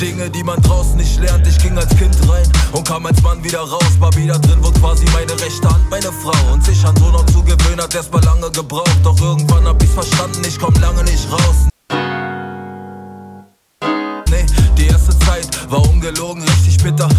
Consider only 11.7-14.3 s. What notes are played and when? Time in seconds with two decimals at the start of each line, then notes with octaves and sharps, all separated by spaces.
11.90 G2 C#3 A#3 B3 F#4
13.82 G#3 B3 C#4 D#4